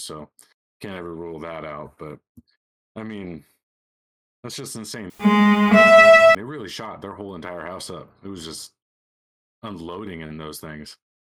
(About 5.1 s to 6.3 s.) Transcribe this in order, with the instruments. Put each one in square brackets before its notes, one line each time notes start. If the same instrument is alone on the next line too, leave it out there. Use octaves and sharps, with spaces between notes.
[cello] G#3
E5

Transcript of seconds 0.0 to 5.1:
So can't ever rule that out. But I mean, that's just insane.